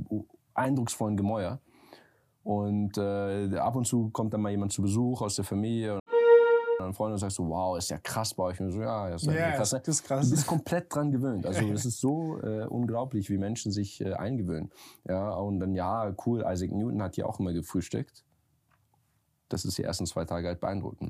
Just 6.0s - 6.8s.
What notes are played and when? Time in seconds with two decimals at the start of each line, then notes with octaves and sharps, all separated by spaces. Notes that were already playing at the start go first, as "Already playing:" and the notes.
6.11 A#4